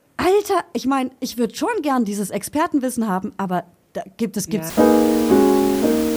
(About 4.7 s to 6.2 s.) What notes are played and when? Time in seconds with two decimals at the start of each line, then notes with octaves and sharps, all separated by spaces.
4.77 A#3 D#4 G#4 B4
5.30 G#3 C#4 F#4
5.82 A#3 D#4 A#4